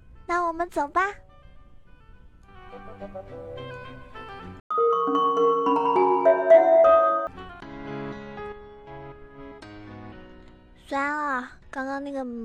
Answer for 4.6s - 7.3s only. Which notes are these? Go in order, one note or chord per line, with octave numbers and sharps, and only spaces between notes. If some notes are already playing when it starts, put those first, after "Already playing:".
D#6
A#4
C#6
C#4
C#6
A#4 C#6
C#4 B5
A#5
B5
F#4 G#5
C#5 E5
E5
E4 F#5
C#5 D#6